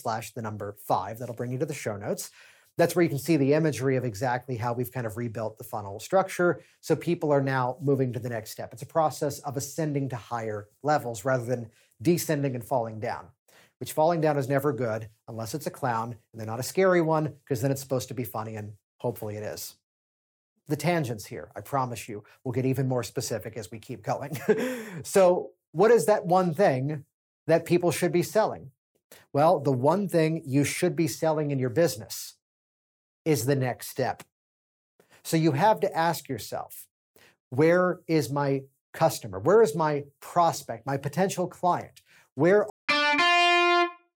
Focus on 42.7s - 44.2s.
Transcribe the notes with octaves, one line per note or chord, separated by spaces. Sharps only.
D4
F4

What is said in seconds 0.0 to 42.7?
slash the number five. That'll bring you to the show notes. That's where you can see the imagery of exactly how we've kind of rebuilt the funnel structure. So people are now moving to the next step. It's a process of ascending to higher levels rather than descending and falling down, which falling down is never good unless it's a clown and they're not a scary one because then it's supposed to be funny and hopefully it is. The tangents here, I promise you, will get even more specific as we keep going. so, what is that one thing that people should be selling? Well, the one thing you should be selling in your business is the next step. So you have to ask yourself, where is my customer? Where is my prospect, my potential client? Where